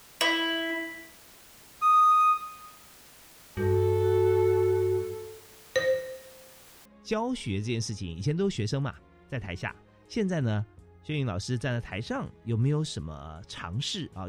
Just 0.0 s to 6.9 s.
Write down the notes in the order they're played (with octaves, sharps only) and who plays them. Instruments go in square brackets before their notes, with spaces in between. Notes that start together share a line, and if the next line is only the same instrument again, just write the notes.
[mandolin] E4
[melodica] D#6
[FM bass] G2 [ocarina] F#4 [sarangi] A4
[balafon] C5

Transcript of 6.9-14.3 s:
教学这件事情。以前都是学生嘛，在台下，现在呢，薛颖老师站在台上，有没有什么尝试啊？